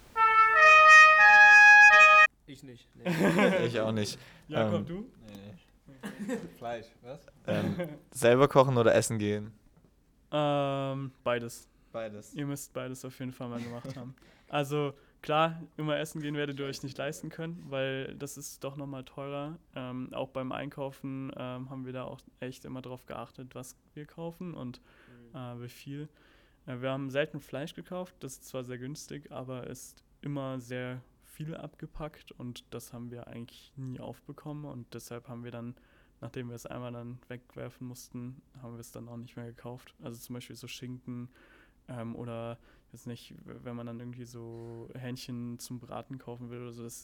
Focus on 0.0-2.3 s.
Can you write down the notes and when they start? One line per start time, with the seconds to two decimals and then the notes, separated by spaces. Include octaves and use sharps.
0.17 A4
0.55 D#5
1.20 G#5
1.91 D#5